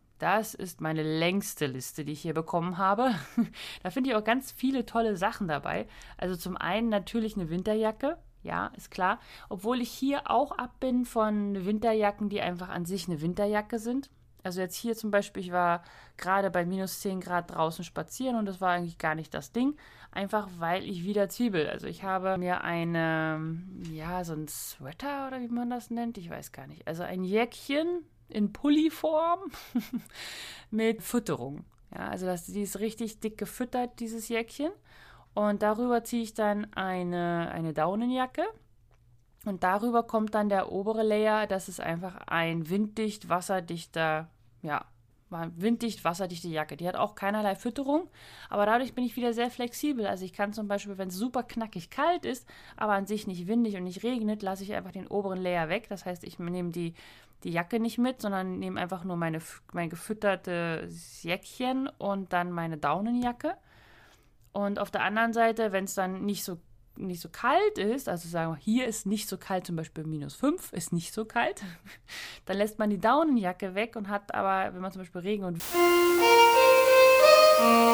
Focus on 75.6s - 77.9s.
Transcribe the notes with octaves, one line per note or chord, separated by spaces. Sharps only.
F4
A#4
C5
C5
D#5
A#3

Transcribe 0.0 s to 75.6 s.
Das ist meine längste Liste, die ich hier bekommen habe. da finde ich auch ganz viele tolle Sachen dabei. Also zum einen natürlich eine Winterjacke, ja, ist klar. Obwohl ich hier auch ab bin von Winterjacken, die einfach an sich eine Winterjacke sind. Also jetzt hier zum Beispiel, ich war gerade bei minus 10 Grad draußen spazieren und das war eigentlich gar nicht das Ding. Einfach weil ich wieder Zwiebel. Also ich habe mir eine, ja, so ein Sweater oder wie man das nennt, ich weiß gar nicht. Also ein Jäckchen in Pulliform mit Fütterung. Ja, also das, die ist richtig dick gefüttert, dieses Jäckchen. Und darüber ziehe ich dann eine, eine Daunenjacke. Und darüber kommt dann der obere Layer. Das ist einfach ein winddicht, wasserdichter, ja, winddicht, wasserdichte Jacke. Die hat auch keinerlei Fütterung, aber dadurch bin ich wieder sehr flexibel. Also ich kann zum Beispiel, wenn es super knackig kalt ist, aber an sich nicht windig und nicht regnet, lasse ich einfach den oberen Layer weg. Das heißt, ich nehme die, die Jacke nicht mit, sondern nehme einfach nur meine, mein gefüttertes Jäckchen und dann meine Daunenjacke. Und auf der anderen Seite, wenn es dann nicht so nicht so kalt ist, also sagen wir, hier ist nicht so kalt, zum Beispiel minus 5 ist nicht so kalt, dann lässt man die Daunenjacke weg und hat aber, wenn man zum Beispiel Regen und